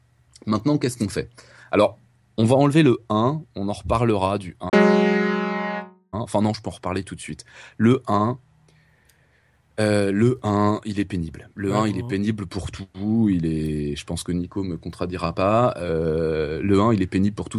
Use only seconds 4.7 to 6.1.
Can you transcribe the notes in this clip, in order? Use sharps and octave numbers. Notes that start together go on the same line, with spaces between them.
F#3 G#3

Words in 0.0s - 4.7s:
Maintenant, qu'est-ce qu'on fait? Alors, on va enlever le 1, on en reparlera du 1.